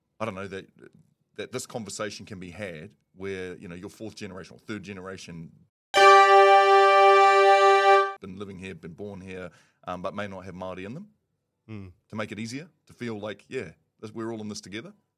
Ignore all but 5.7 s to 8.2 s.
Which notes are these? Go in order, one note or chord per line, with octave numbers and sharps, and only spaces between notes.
G4 D5 G5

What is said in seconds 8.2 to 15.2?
been living here, been born here, um, but may not have Māori in them, Hmm. to make it easier to feel like, yeah, this- we're all in this together.